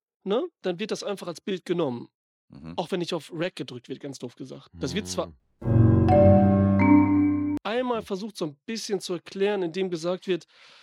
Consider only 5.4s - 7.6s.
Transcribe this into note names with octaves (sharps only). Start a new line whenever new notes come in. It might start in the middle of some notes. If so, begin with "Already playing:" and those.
F#1 A#2
G2 D5 F#5
C4 D4